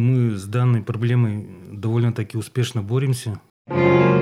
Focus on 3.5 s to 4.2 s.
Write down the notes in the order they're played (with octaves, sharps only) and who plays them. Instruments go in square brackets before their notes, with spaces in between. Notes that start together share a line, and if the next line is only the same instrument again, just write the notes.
[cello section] F#2 C#3 G#3 C#4 F4 [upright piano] F3
[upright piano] F#3
A#3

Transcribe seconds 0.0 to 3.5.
мы с данной проблемой довольно-таки успешно боремся.